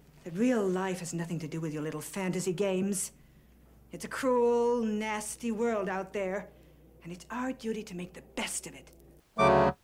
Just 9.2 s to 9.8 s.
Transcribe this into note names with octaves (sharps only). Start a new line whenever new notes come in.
D2 C#3 F#3 A3 D6